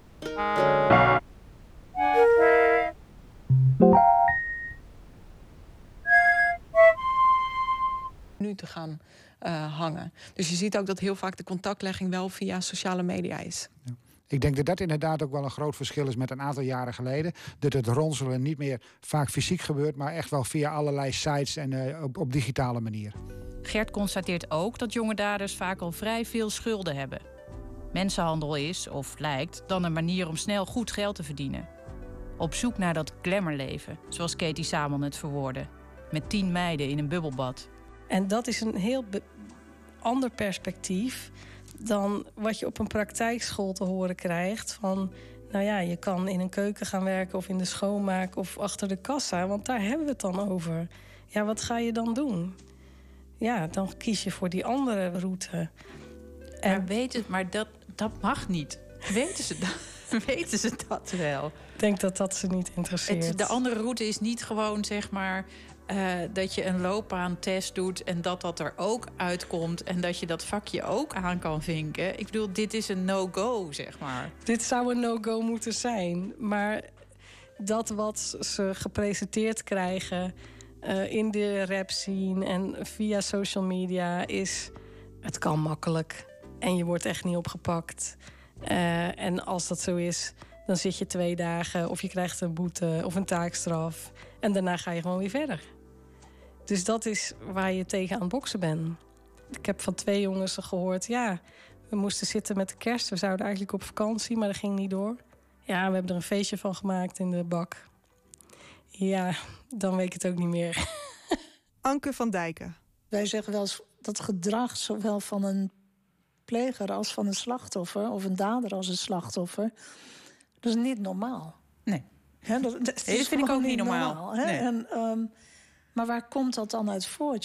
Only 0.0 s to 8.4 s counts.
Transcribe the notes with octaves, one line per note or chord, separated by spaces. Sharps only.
D#4 A#4
G#3
D3 F#3 C#4
B1 F#4 F5
D4 F#5 G#5
A#4
E4 D#5 F5
C3
F#3 A3 F4 G4 C5 F#5
F5 G5 A#5
A#6
F5 G#6
E5 C#6
C6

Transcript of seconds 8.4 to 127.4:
nu te gaan uh, hangen. Dus je ziet ook dat heel vaak de contactlegging wel via sociale media is. Ja. Ik denk dat dat inderdaad ook wel een groot verschil is met een aantal jaren geleden. Dat het ronselen niet meer vaak fysiek gebeurt, maar echt wel via allerlei sites en uh, op, op digitale manier. Gert constateert ook dat jonge daders vaak al vrij veel schulden hebben. Mensenhandel is, of lijkt, dan een manier om snel goed geld te verdienen. Op zoek naar dat glamourleven, zoals Katie Samon het verwoordde. Met tien meiden in een bubbelbad. En dat is een heel ander perspectief dan wat je op een praktijkschool te horen krijgt. Van, nou ja, je kan in een keuken gaan werken of in de schoonmaak of achter de kassa. Want daar hebben we het dan over. Ja, wat ga je dan doen? Ja, dan kies je voor die andere route. En maar weet het, maar dat, dat mag niet. Weten ze dat? Weten ze dat wel? Ik denk dat dat ze niet interesseert. Het, de andere route is niet gewoon zeg maar uh, dat je een loopbaantest doet en dat dat er ook uitkomt en dat je dat vakje ook aan kan vinken. Ik bedoel, dit is een no-go, zeg maar. Dit zou een no-go moeten zijn, maar dat wat ze gepresenteerd krijgen uh, in de rap scene en via social media is het kan makkelijk en je wordt echt niet opgepakt. Uh, en als dat zo is, dan zit je twee dagen of je krijgt een boete of een taakstraf. En daarna ga je gewoon weer verder. Dus dat is waar je tegen aan het boksen bent. ik heb van twee jongens gehoord... ja, we moesten zitten met de kerst. We zouden eigenlijk op vakantie, maar dat ging niet door. Ja, we hebben er een feestje van gemaakt in de bak. Ja, dan weet ik het ook niet meer. Anke van Dijken. Wij zeggen wel eens dat gedrag zowel van een pleger als van een slachtoffer... of een dader als een slachtoffer... dat is niet normaal. Nee. Hè, dat, dat, Nee, dat vind ik ook niet normaal. hè? Nee. En, ehm, maar waar komt dat dan uit voort?